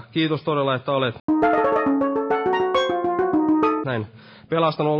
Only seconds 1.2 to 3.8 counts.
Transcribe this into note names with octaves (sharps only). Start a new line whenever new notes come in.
D#4
A4 F5
A4 D#5
C#5
A4 D#5
C#4
C#5
A4
A4 F#5
F#4
A#5
F#4
C5 C#6
F4
F4
F#4
D#4
D#4
A4 D#6